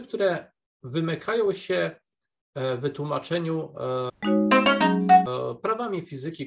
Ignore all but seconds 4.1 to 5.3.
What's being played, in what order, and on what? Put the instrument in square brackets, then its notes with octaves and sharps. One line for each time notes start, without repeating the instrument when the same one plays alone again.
[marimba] G#3 D#4 F#4 C#5
[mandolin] C4
C#4
[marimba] F#3 C#4 G#4 [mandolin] D#4
[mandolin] F#4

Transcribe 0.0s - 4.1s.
które wymykają się wytłumaczeniu